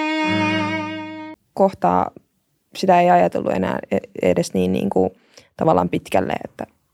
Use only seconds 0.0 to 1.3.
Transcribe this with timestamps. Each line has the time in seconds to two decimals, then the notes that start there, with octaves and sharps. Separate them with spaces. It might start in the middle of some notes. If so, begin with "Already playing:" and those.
Already playing: D#4
0.23 G#2 F#3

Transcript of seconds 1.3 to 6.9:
kohtaa sitä ei ajatellut enää e-, edes niin, niin kuin, tavallaan pitkälle, että–